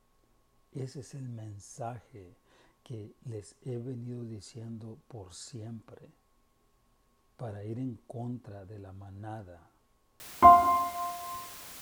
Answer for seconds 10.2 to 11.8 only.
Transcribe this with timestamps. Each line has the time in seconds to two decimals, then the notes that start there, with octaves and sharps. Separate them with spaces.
10.43 F5 C6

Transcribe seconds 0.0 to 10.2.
Ese es el mensaje que les he venido diciendo por siempre para ir en contra de la manada,